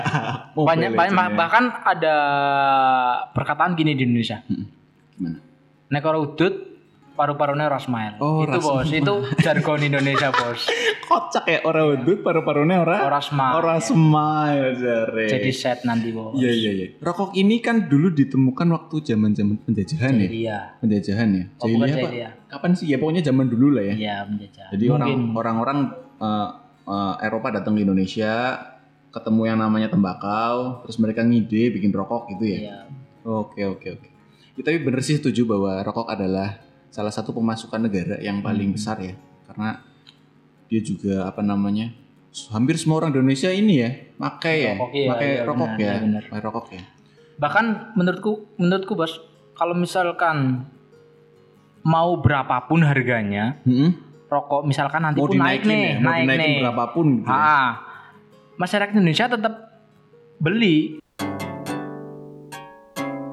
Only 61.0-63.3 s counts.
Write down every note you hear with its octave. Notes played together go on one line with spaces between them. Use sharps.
G2 C#3 G3 A3 C#4 F#4
C#3 F3 A3
D3 G3 B3 F#4 A5
C#5 G5 G#5 A#5
C#3 C4 C#4 E4 C#5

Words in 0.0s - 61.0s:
Mobile banyak, banyak ya. bahkan ada perkataan gini di Indonesia. Gimana? Nek ora udut paru-parunya ora smile. Oh, itu ora bos, itu jargon Indonesia bos. Kocak ya orang udut paru-parunya orang smile. orang smile jare. Jadi set nanti bos. Iya iya iya. Rokok ini kan dulu ditemukan waktu zaman-zaman penjajahan ya. Iya. Penjajahan ya. Oh, apa? jahiliyah. Kapan sih ya pokoknya zaman dulu lah ya. Iya menjajah. Jadi orang Mungkin. orang-orang eh, eh, Eropa datang ke Indonesia ketemu yang namanya tembakau, terus mereka ngide bikin rokok gitu ya. Iya. Oke oke oke. Ya, tapi bener sih setuju bahwa rokok adalah salah satu pemasukan negara yang paling Hmm. besar ya, karena dia juga apa namanya hampir semua orang Indonesia ini ya pakai ya, iya, pakai iya, rokok benar, ya, iya, pakai rokok ya. Bahkan menurutku menurutku bos, kalau misalkan mau berapapun harganya, Mm-mm. rokok misalkan nanti Mau pun naik nih, ya, mau naik nih. berapapun gitu. ya. Ah, masyarakat Indonesia tetap beli,